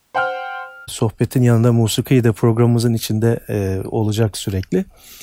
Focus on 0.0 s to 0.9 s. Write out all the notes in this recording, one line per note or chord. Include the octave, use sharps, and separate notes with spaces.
C5 F#5 G5 F6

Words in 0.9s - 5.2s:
sohbetin yanında musiki de programımızın içinde e, olacak sürekli.